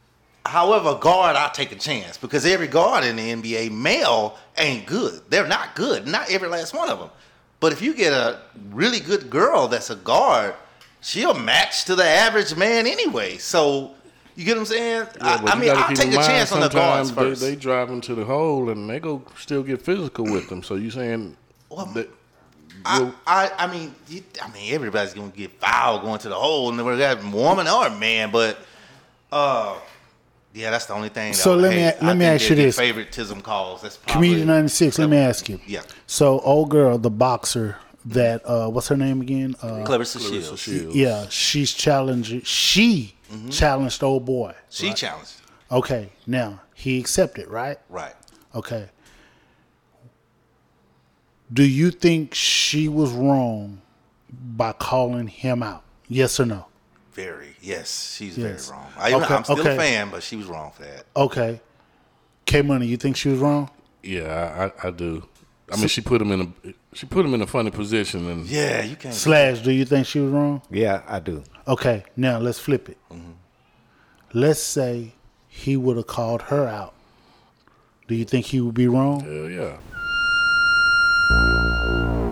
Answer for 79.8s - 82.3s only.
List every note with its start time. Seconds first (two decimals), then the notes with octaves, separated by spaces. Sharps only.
79.94 F6
81.30 A#1